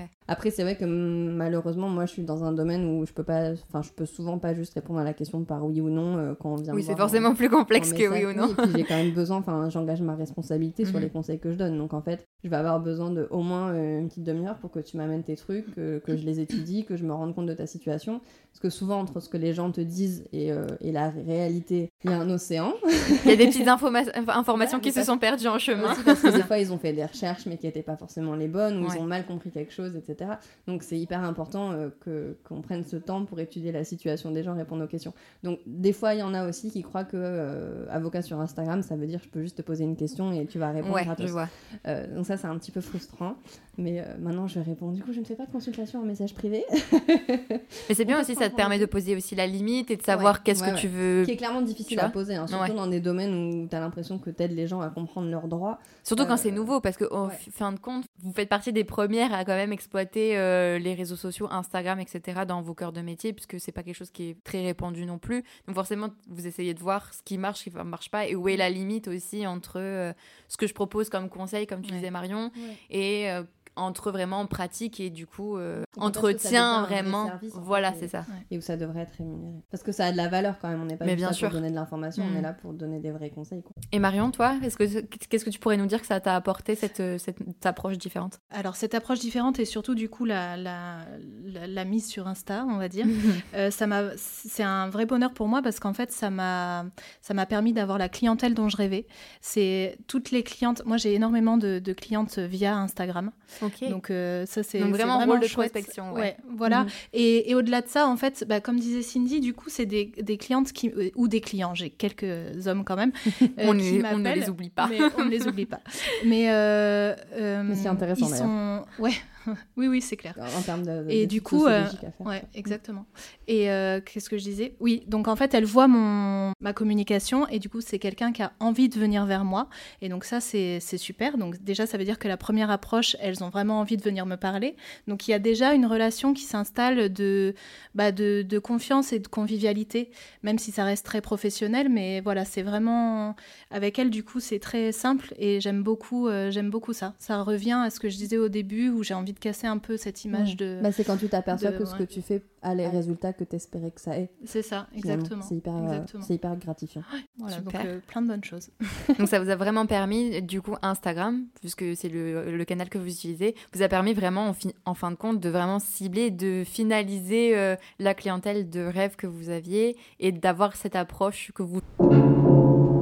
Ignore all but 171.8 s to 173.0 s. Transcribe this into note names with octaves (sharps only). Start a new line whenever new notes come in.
D2 C#3 F3 A3
D2 C#3 F3 A3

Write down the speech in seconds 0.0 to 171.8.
Après, c'est vrai que malheureusement, moi, je suis dans un domaine où je peux pas, enfin, je peux souvent pas juste répondre à la question par oui ou non euh, quand on vient. Oui, c'est forcément plus complexe que oui ou non. j'ai quand même besoin, enfin, j'engage ma responsabilité sur mhm. les conseils que je donne. Donc en fait, je vais avoir besoin de au moins euh, une petite demi-heure pour que tu m'amènes tes trucs, que je les étudie, que je me rende compte de ta situation. Parce que souvent, entre ce que les gens te disent et, euh, et la réalité, il y a un océan. Il y a des petites informations qui se sont perdues en chemin. parce que des fois, ils ont fait des recherches, mais qui n'étaient pas forcément les bonnes, ou ils ont mal compris quelque chose, etc. Donc, c'est hyper important euh, que qu'on ce temps pour étudier la situation des gens, répondre aux questions. Donc, des fois, il y en a aussi qui croient que euh, avocat sur Instagram, ça veut dire je peux juste te poser une question et tu vas répondre ouais, Je vois. donc, ça, c'est un petit peu frustrant. Mais maintenant, je réponds. Du coup, je ne fais pas de consultation en message privé. mais c'est bien aussi ça te permet de poser aussi la limite et de savoir qu'est-ce que tu veux. Qui est clairement difficile à poser, hein, surtout dans des domaines où tu as l'impression que tu aides les gens à comprendre leurs droits. Surtout quand c'est euh, nouveau, parce que en fin de compte, vous faites partie des premières à quand même exploiter euh, les réseaux sociaux, Instagram, etc. dans vos cœurs de métier, puisque c'est pas quelque chose qui est très répandu non plus. Donc forcément, vous essayez de voir ce qui marche, ce qui ne marche pas, et où est la limite aussi entre euh, ce que je propose comme conseil, comme tu disais Marion, et entre vraiment pratique et du coup euh, entretien vraiment. voilà c'est ça. Et où ça devrait être rémunéré. Parce que ça a de la valeur quand même. On n'est pas juste là pour donner de l'information on est mm. là pour donner des vrais conseils quoi. et Marion toi est-ce que qu'est-ce que tu pourrais nous dire que ça t'a apporté cette, cette, approche différente? Alors cette approche différente et surtout du coup la, la, la, mise sur Insta on va dire euh, ça m'a c'est un vrai bonheur pour moi parce qu'en fait ça m'a ça m'a permis d'avoir la clientèle dont je rêvais. C'est toutes les clientes moi j'ai énormément de, de clientes via Instagram donc euh, ça c'est vraiment, un rôle de prospection. Ouais. voilà. Mhm. Et, et au-delà de ça, en fait, bah, comme disait Cindy, du coup c'est des, des, clientes qui euh, ou des clients. J'ai quelques hommes quand même. Euh, on, qui on, ne les oublie pas. Mais on ne les oublie pas. Mais, mais c'est intéressant. Ils sont ouais. oui, oui, c'est clair. En termes de, et du coup, euh, ouais, exactement. Et euh, qu'est-ce que je disais? Oui, donc en fait, elle voit mon ma communication et du coup, c'est quelqu'un qui a envie de venir vers moi. Et donc ça, c'est super. Donc déjà, ça veut dire que la première approche, elles ont vraiment envie de venir me parler. Donc il y a déjà une relation qui s'installe de, bah, de, de confiance et de convivialité, même si ça reste très professionnel. Mais voilà, c'est vraiment avec elle, du coup, c'est très simple et j'aime beaucoup, euh, j'aime beaucoup ça. Ça revient à ce que je disais au début où j'ai envie de casser un peu cette image de. Bah, c'est quand tu t'aperçois que ce que tu fais a les résultats que tu espérais que ça ait. C'est ça, exactement. C'est hyper, euh, c'est hyper gratifiant. Voilà, donc euh, plein de bonnes choses. donc ça vous a vraiment permis, du coup, Instagram, puisque c'est le, le, canal que vous utilisez, vous a permis vraiment, en, en fin de compte, de vraiment cibler, de finaliser euh, la clientèle de rêve que vous aviez et d'avoir cette approche que vous